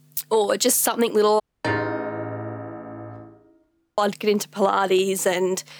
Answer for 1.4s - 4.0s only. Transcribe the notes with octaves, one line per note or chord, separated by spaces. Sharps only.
A1 D#4 G4 G#4 F6 A6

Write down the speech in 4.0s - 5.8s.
I'd get into Pilates and